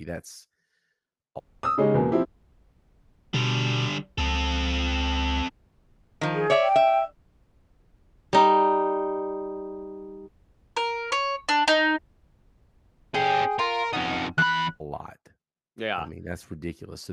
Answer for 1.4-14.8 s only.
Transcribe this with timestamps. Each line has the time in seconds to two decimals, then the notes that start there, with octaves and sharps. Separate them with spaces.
1.63 D#6 E6
1.78 C#3 G#3 C#4 D#4 G4
1.94 E2 B2 A#3
2.11 F3 C4 E4 G4
3.34 B2 D3 G3
4.18 C#2 C4 A4
6.21 D#3 F3
6.34 G#4
6.50 C#5 D5 E5
6.62 G5
6.76 E5
8.33 G3 D#4
10.77 A#4
11.12 C#5
11.49 D4
11.68 D#4
13.14 C#4 G4 G#4 G5
13.59 F4 A#4
13.93 F2 B3 C#4 D#4
14.38 E2 B5 F#6